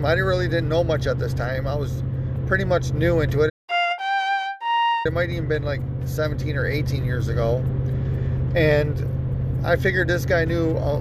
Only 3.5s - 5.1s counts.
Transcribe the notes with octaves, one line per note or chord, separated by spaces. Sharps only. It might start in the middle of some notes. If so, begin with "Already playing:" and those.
F5
G5
A#5